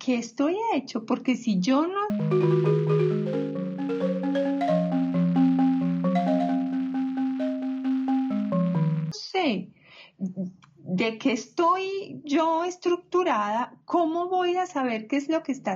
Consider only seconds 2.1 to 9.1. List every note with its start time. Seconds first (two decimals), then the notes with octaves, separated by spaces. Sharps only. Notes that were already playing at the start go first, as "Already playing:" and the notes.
Already playing: G#3
2.19 D#3
2.31 F#4
2.41 D#3 F4
2.51 F#4
2.64 D#3 G#4
2.87 D#3 G#4
3.00 F#4
3.10 G#3
3.26 C5
3.33 C#4 A#4
3.55 F#3
3.78 C#4
3.89 A#4
4.00 F#3 C5
4.23 C#4
4.35 C#5
4.45 C#4
4.61 F5
4.68 F3 D#5
4.92 C4
5.14 F3
5.36 C4
5.59 C4
5.81 F3
6.04 F#3
6.15 F5
6.26 C4 D#5
6.40 F5
6.49 C4
6.72 C4
6.94 C4
7.17 C4
7.39 C4 D#5
7.62 C4
7.84 C4
8.08 C4
8.30 G#3
8.52 F3
8.75 D#3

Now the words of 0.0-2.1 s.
qué estoy hecho, porque si yo no